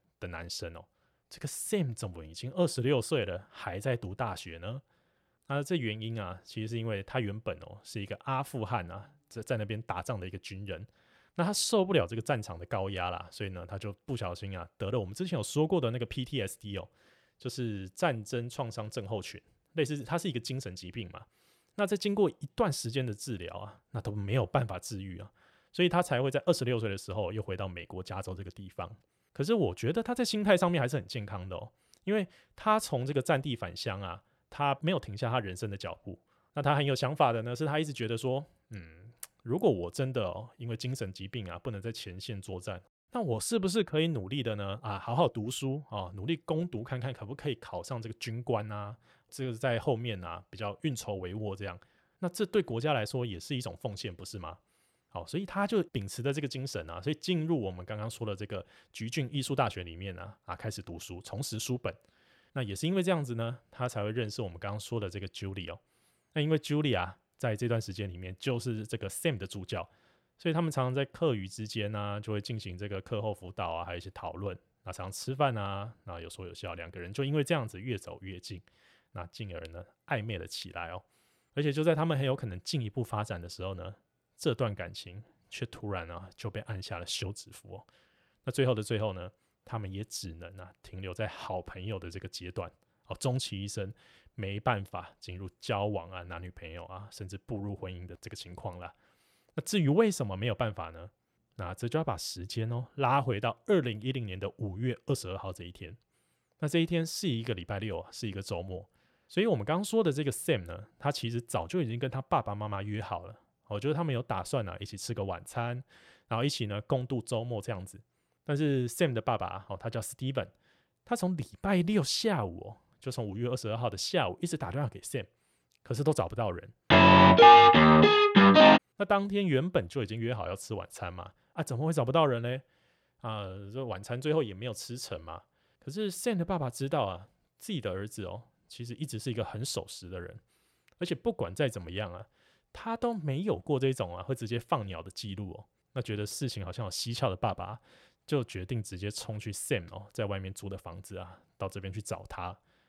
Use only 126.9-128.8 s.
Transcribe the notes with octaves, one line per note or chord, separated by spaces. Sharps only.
F#2 E4
A#4 G#5
D#2
G#4
G2
C4 D#4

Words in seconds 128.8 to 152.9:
那当天原本就已经约好要吃晚餐嘛，啊，怎么会找不到人呢？啊，这晚餐最后也没有吃成嘛。可是 Sam 的爸爸知道啊，自己的儿子哦，其实一直是一个很守时的人，而且不管再怎么样啊，他都没有过这种啊会直接放鸟的记录哦。那觉得事情好像有蹊跷的爸爸，就决定直接冲去 Sam 哦在外面租的房子啊，到这边去找他。